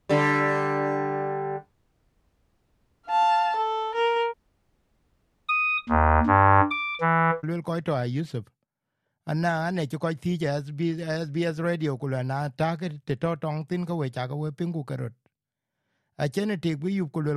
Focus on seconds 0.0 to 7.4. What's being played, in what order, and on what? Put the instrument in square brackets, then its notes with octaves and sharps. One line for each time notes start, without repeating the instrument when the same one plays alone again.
[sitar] D3 G3
[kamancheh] F5 A5
A4
A#4
[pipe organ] D#6
D#2
G2
D6
E3